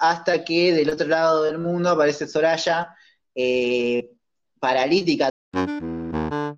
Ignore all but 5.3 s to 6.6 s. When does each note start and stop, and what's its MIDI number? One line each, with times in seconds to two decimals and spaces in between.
5.55 5.66 42
5.66 5.78 62
5.80 6.09 40
6.12 6.29 39
6.30 6.48 50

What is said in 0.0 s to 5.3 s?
hasta que del otro lado del mundo aparece Soraya, eh, paralítica,